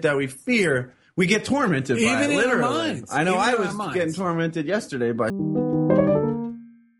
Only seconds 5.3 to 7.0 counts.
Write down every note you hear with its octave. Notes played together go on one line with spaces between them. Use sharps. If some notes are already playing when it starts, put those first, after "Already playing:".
Already playing: G3
D#3
B3
D#3
G3 C5
C#5
D3 D5
A4
A#3